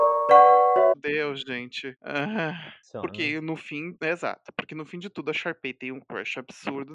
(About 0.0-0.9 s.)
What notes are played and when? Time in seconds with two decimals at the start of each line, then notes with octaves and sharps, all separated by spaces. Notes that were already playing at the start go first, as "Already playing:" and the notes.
Already playing: A#4 D5 A#5 C#6
0.29 B4 D5 F#5 C#6
0.76 F#4 C#5 E5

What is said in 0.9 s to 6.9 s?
Deus, gente. Ah. Porque no fim, exato, porque no fim de tudo a Sharpay tem um crush absurdo